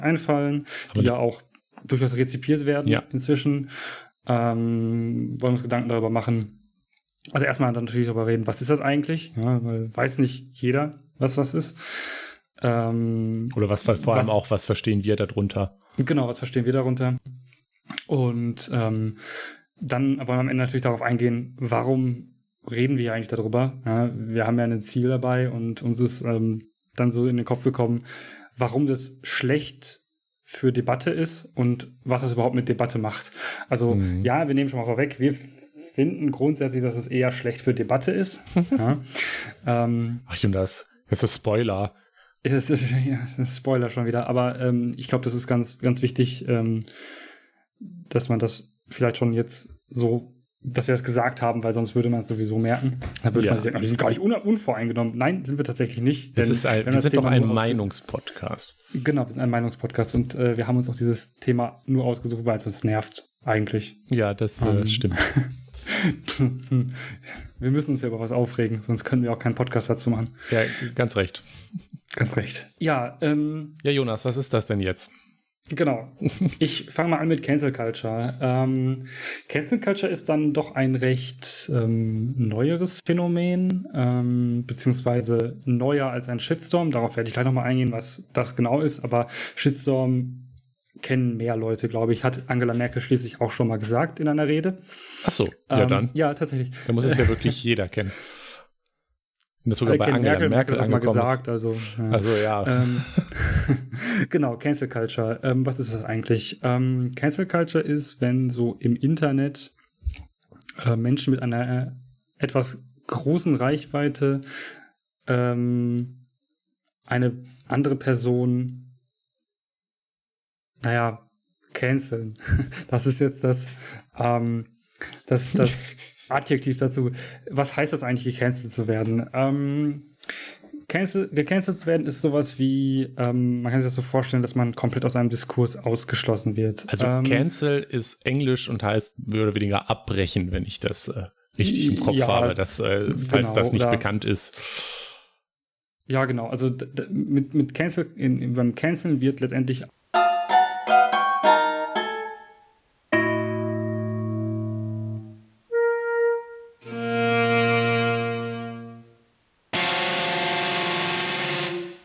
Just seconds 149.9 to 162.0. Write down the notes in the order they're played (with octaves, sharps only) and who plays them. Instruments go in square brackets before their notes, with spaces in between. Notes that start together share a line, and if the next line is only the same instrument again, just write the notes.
[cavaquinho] F5 A5 D#6
F#5 A5 A#5
B4 D#5 F5 F#5
G5 C#6
D#4 A#4 A5 A#5
A4 G#5
[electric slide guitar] A2 E4 F#4 D#5
[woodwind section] A#4
[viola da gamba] A#2 A#3
[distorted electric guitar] F3 F#3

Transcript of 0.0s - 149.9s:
einfallen, Aber die ja auch durchaus rezipiert werden ja. inzwischen. Ähm, wollen uns Gedanken darüber machen. Also erstmal dann natürlich darüber reden, was ist das eigentlich? Ja, weil weiß nicht jeder, was was ist. Ähm, Oder was vor was, allem auch, was verstehen wir darunter? Genau, was verstehen wir darunter? Und ähm, dann wollen wir am Ende natürlich darauf eingehen, warum reden wir eigentlich darüber? Ja, wir haben ja ein Ziel dabei und uns ist ähm, dann so in den Kopf gekommen, warum das schlecht für Debatte ist und was das überhaupt mit Debatte macht. Also mhm. ja, wir nehmen schon mal vorweg, wir finden grundsätzlich, dass es eher schlecht für Debatte ist. ja. ähm, Ach, stimmt das. Das ist Spoiler. Das ist, ja, Spoiler schon wieder. Aber ähm, ich glaube, das ist ganz, ganz wichtig, ähm, dass man das vielleicht schon jetzt so dass wir das gesagt haben, weil sonst würde man es sowieso merken. Dann würde ja. man sich denken, die sind gar nicht un unvoreingenommen. Nein, sind wir tatsächlich nicht. Das ist ein, wir sind doch ein Meinungspodcast. Genau, wir sind ein Meinungspodcast und äh, wir haben uns auch dieses Thema nur ausgesucht, weil es uns nervt, eigentlich. Ja, das äh, ähm, stimmt. wir müssen uns ja über was aufregen, sonst können wir auch keinen Podcast dazu machen. Ja, ganz recht. Ganz recht. Ja, ähm, Ja, Jonas, was ist das denn jetzt? Genau. Ich fange mal an mit Cancel Culture. Ähm, Cancel Culture ist dann doch ein recht ähm, neueres Phänomen, ähm, beziehungsweise neuer als ein Shitstorm. Darauf werde ich gleich nochmal eingehen, was das genau ist. Aber Shitstorm kennen mehr Leute, glaube ich. Hat Angela Merkel schließlich auch schon mal gesagt in einer Rede. Ach so, ja ähm, dann. Ja, tatsächlich. Da muss es ja wirklich jeder kennen. Und das sogar bei Angela Merkel, Merkel, Merkel mal gesagt, also ja. Also ja. Ähm, genau, Cancel Culture. Ähm, was ist das eigentlich? Ähm, Cancel Culture ist, wenn so im Internet äh, Menschen mit einer äh, etwas großen Reichweite ähm, eine andere Person, naja, canceln. Das ist jetzt das, ähm, das, das Adjektiv dazu. Was heißt das eigentlich, gecancelt zu werden? Ähm, cancel, gecancelt zu werden ist sowas wie, ähm, man kann sich das so vorstellen, dass man komplett aus einem Diskurs ausgeschlossen wird. Also ähm, cancel ist Englisch und heißt mehr oder weniger abbrechen, wenn ich das äh, richtig im Kopf ja, habe, dass, äh, falls genau, das nicht bekannt ist. Ja, genau. Also mit, mit Cancel, in, in, beim Canceln wird letztendlich